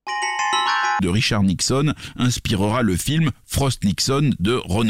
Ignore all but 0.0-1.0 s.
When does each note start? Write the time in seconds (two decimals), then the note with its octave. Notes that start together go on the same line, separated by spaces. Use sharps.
0.07 G#5 C6 A#6 D7 F#7
0.22 A5 B6 C#7 F7 F#7
0.39 G#5 C6 A6 C7 D#7 E7
0.53 A5 B5 C6 E6 B6 F#7
0.66 A#5 C#6 F#6 G6 A6 D7
0.83 G#5 B6 D7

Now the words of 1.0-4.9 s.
de Richard Nixon inspirera le film Frost Nixon de Ron